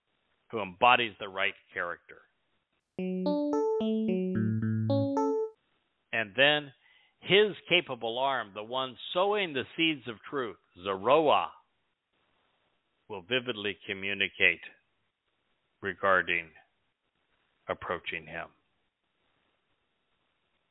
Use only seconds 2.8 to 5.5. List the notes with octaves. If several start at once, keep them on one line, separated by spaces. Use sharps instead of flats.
F#3
D4
A4
A3
F#3
A2
A2
C#4
A4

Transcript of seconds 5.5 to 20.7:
And then his capable arm, the one sowing the seeds of truth, Zeroah, will vividly communicate regarding approaching him.